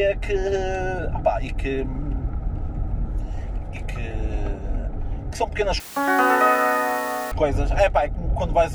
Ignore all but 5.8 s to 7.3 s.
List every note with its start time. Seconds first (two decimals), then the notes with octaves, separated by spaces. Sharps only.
5.96 C#4
6.07 F#4
6.18 B3
6.29 A4
6.41 D#5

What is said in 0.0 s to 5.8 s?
é que. E que. e que. Que são pequenas